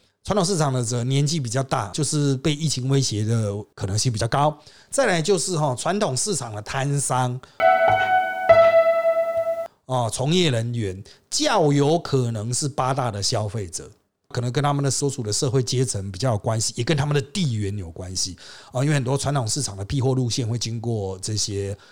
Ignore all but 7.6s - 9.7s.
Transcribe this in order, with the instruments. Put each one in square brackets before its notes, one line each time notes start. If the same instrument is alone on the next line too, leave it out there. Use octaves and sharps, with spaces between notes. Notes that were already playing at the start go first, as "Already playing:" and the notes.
Already playing: [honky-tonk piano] E5 F#5
F#5
E5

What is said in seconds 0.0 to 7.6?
传统市场的者年纪比较大，就是被疫情威胁的可能性比较高。再来就是哈，传统市场的摊商